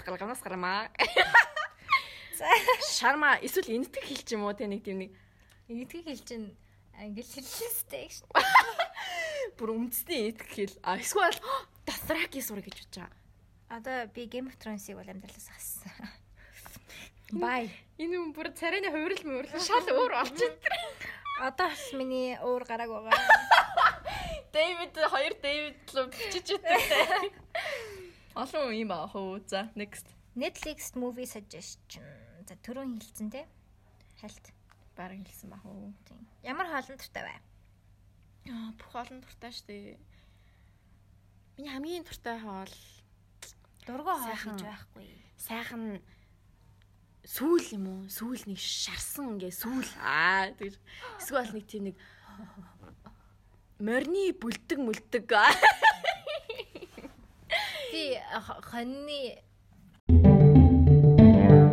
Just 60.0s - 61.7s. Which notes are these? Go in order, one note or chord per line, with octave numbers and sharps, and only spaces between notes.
E2
D3 G3
D3
E2 C4
E2
D3
D3
G2 A3
G2
D3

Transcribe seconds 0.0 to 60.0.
галгамас гармаа. За. Шарма эсвэл энэтэг хэл ч юм уу те нэг тийм нэг Эдгээр хэл чинь англи хэлтэй шүү. бүр үндэсний энэтэг хэл. А эсвэл дасраки сурах гэж бодож байгаа. Одоо би Game of Thrones-ыг бол амьдралаас хассан. Бай. Энэ юм бүр царайны хувирал мөврөл шал өөр болчихсон. Одоо бас миний уур гарааг байгаа. Дэвид хоёр Дэвид л бичиж өгдөө. Олон юм аа хөө. За next. Netflix movie suggestion. За түрүүн хэлсэн те. Хальт. Бараг хэлсэн бах уу. Тийм. Ямар хоолн дуртай бай? Аа бүх олон дуртай штэ. Миний хамгийн дуртай хоол Дургуй хоол гэж байхгүй. сайхан сүүл юм уу? Сүүл нэг шарсан ингээ сүүл аа тэгж эсвэл нэг тийм нэг морины бүлдэг мүлдэг Би хоньны